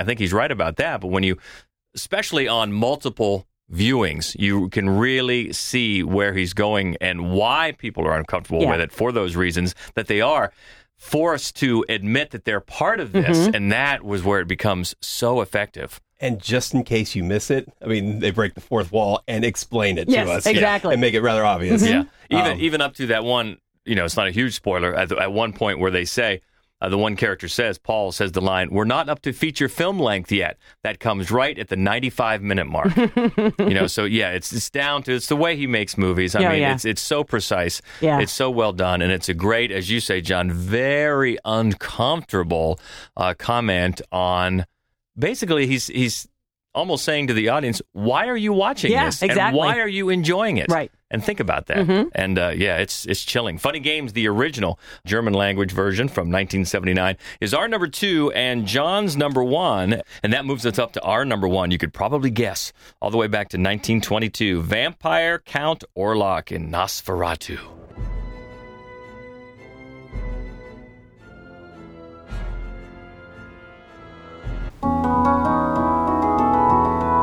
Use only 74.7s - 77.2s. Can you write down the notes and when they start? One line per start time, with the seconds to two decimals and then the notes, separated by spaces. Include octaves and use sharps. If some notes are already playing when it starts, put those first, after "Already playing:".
74.83 E2 C#4
75.04 B3
75.14 E2
75.25 C#4
75.45 E2 D#4
75.76 E2 E4
76.07 D#4 F#4
76.22 G#4
76.38 B2 A4
76.53 B4
76.69 E2 F#4
76.85 E4
77.01 B4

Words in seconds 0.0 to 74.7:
I think he's right about that. But when you, especially on multiple viewings, you can really see where he's going and why people are uncomfortable Yeah. with it for those reasons that they are forced to admit that they're part of this, Mm-hmm. and that was where it becomes so effective. And just in case you miss it, I mean, they break the fourth wall and explain it Yes, to us. exactly. And make it rather obvious. Yeah, even Um, even up to that one, you know, it's not a huge spoiler. At, the- at one point where they say, uh, the one character says, Paul says the line, "We're not up to feature film length yet." That comes right at the 95 minute mark. you know, so yeah, it's it's down to it's the way he makes movies. I mean, yeah. it's it's so precise. Yeah. It's so well done, and it's a great, as you say, John, very uncomfortable uh, comment on. Basically, he's he's almost saying to the audience, "Why are you watching Yeah, this? And exactly. why are you enjoying it?" Right. And think about that. And uh, yeah, it's it's chilling. Funny Games, the original German language version from 1979, is our number two and John's number one, and that moves us up to our number one. You could probably guess all the way back to 1922. Vampire Count Orlok in Nosferatu.